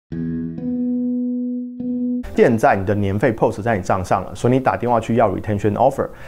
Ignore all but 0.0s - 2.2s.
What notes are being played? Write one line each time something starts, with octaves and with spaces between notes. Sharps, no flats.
E2
B3
B3